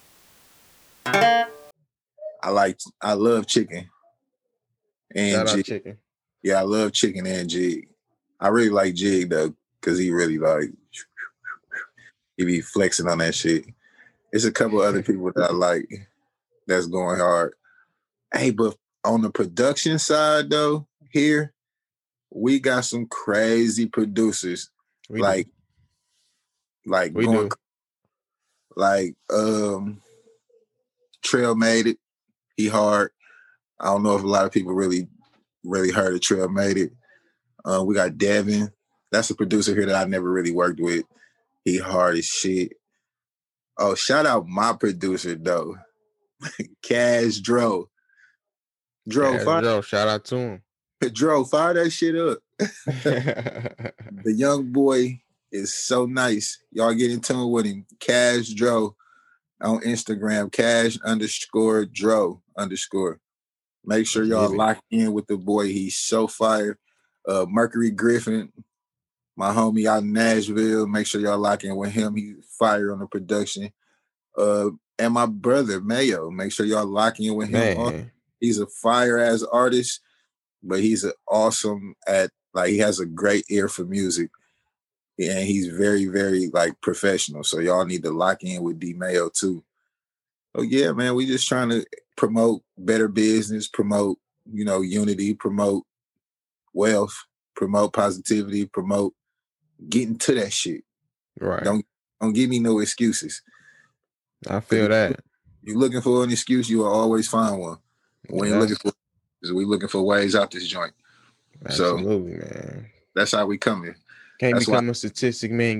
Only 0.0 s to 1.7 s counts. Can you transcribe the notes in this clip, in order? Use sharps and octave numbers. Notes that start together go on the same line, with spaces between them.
B2
G3
A#3